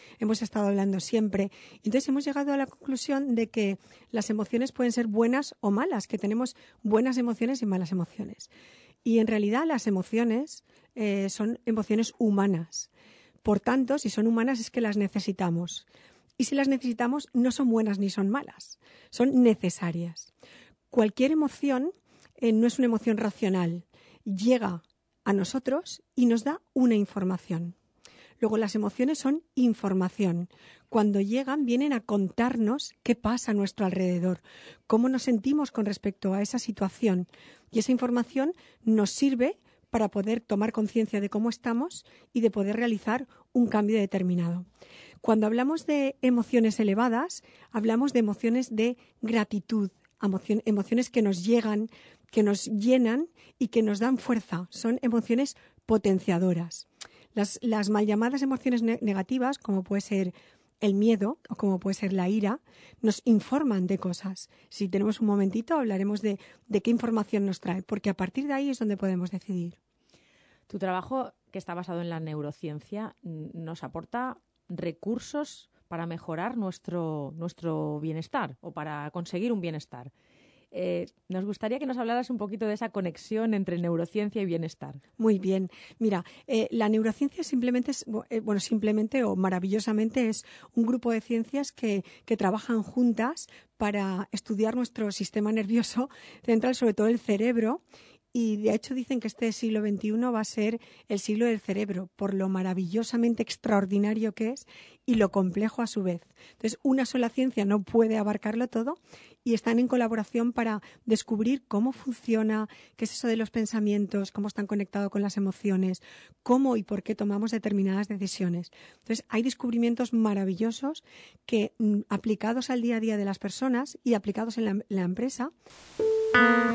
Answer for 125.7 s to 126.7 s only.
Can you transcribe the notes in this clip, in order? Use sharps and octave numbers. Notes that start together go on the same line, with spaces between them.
A4
A#3 B3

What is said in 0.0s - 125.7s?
hemos estado hablando siempre. Entonces hemos llegado a la conclusión de que las emociones pueden ser buenas o malas, que tenemos buenas emociones y malas emociones. Y en realidad las emociones eh, son emociones humanas. Por tanto, si son humanas es que las necesitamos. Y si las necesitamos, no son buenas ni son malas, son necesarias. Cualquier emoción eh, no es una emoción racional, llega a nosotros y nos da una información. Luego las emociones son información. Cuando llegan vienen a contarnos qué pasa a nuestro alrededor, cómo nos sentimos con respecto a esa situación. Y esa información nos sirve para poder tomar conciencia de cómo estamos y de poder realizar un cambio determinado. Cuando hablamos de emociones elevadas, hablamos de emociones de gratitud, emociones que nos llegan, que nos llenan y que nos dan fuerza. Son emociones potenciadoras. Las, mal llamadas emociones negativas, como puede ser el miedo o como puede ser la ira, nos informan de cosas. Si tenemos un momentito, hablaremos de, qué información nos trae, porque a partir de ahí es donde podemos decidir. Tu trabajo, que está basado en la neurociencia, nos aporta recursos para mejorar nuestro, nuestro bienestar o para conseguir un bienestar. Eh, nos gustaría que nos hablaras un poquito de esa conexión entre neurociencia y bienestar. Muy bien. Mira, eh, la neurociencia simplemente es, eh, bueno, simplemente o maravillosamente es un grupo de ciencias que, que trabajan juntas para estudiar nuestro sistema nervioso central, sobre todo el cerebro, y de hecho dicen que este siglo XXI va a ser el siglo del cerebro, por lo maravillosamente extraordinario que es y lo complejo a su vez. Entonces, una sola ciencia no puede abarcarlo todo y están en colaboración para descubrir cómo funciona, qué es eso de los pensamientos, cómo están conectados con las emociones, cómo y por qué tomamos determinadas decisiones. Entonces, hay descubrimientos maravillosos que mm, aplicados al día a día de las personas y aplicados en la, empresa,